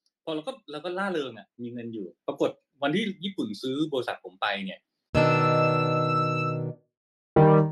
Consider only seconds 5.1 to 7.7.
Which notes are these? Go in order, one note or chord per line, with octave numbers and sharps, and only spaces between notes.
B2 D#3 D4 E6
D#3 G3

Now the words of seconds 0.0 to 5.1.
พอเราก็เราก็ล่าเริงอะ มีเงินอยู่ ปรากฏวันที่ญี่ปุ่นซื้อบริษัทผมไปเนี่ย